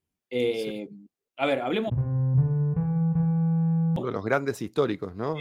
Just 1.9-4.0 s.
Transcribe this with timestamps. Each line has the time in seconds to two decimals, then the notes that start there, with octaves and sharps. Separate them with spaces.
1.91 B2
1.97 C3
2.37 D3
2.76 E3
3.15 E3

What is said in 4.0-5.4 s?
Uno de los grandes históricos, ¿no?